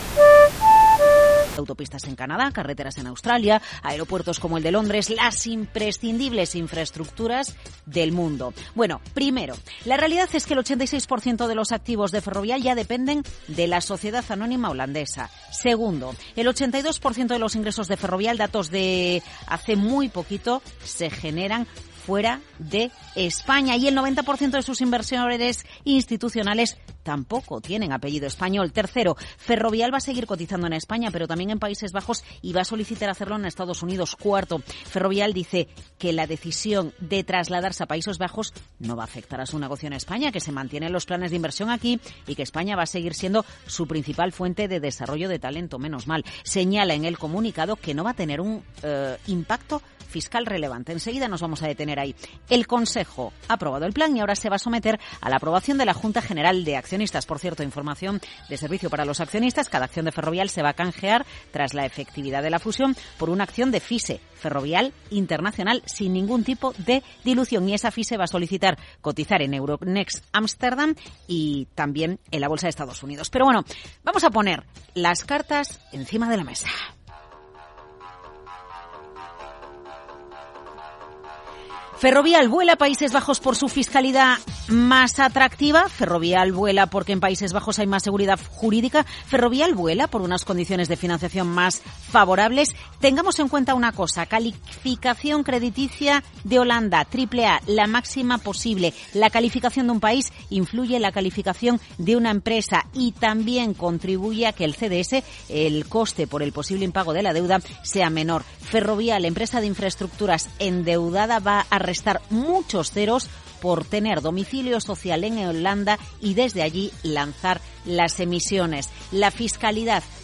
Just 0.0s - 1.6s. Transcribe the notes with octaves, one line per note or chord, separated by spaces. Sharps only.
D5
A5
D5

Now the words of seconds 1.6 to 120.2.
Autopistas en Canadá, carreteras en Australia, aeropuertos como el de Londres, las imprescindibles infraestructuras del mundo. Bueno, primero, la realidad es que el 86% de los activos de Ferrovial ya dependen de la sociedad anónima holandesa. Segundo, el 82% de los ingresos de Ferrovial, datos de hace muy poquito, se generan fuera de España y el 90% de sus inversores institucionales tampoco tienen apellido español. Tercero, Ferrovial va a seguir cotizando en España, pero también en Países Bajos y va a solicitar hacerlo en Estados Unidos. Cuarto, Ferrovial dice que la decisión de trasladarse a Países Bajos no va a afectar a su negocio en España, que se mantienen los planes de inversión aquí y que España va a seguir siendo su principal fuente de desarrollo de talento. Menos mal. Señala en el comunicado que no va a tener un eh, impacto fiscal relevante. Enseguida nos vamos a detener El Consejo ha aprobado el plan y ahora se va a someter a la aprobación de la Junta General de Accionistas. Por cierto, información de servicio para los accionistas. Cada acción de Ferrovial se va a canjear tras la efectividad de la fusión por una acción de FISE, Ferrovial Internacional, sin ningún tipo de dilución. Y esa FISE va a solicitar cotizar en Euronext Amsterdam y también en la Bolsa de Estados Unidos. Pero bueno, vamos a poner las cartas encima de la mesa. Ferrovial vuela a Países Bajos por su fiscalidad más atractiva. Ferrovial vuela porque en Países Bajos hay más seguridad jurídica. Ferrovial vuela por unas condiciones de financiación más favorables. Tengamos en cuenta una cosa, calificación crediticia de Holanda, AAA, la máxima posible. La calificación de un país influye en la calificación de una empresa y también contribuye a que el CDS, el coste por el posible impago de la deuda, sea menor. Ferrovial, empresa de infraestructuras endeudada, va a restar muchos ceros por tener domicilio social en Holanda y desde allí lanzar las emisiones. La fiscalidad,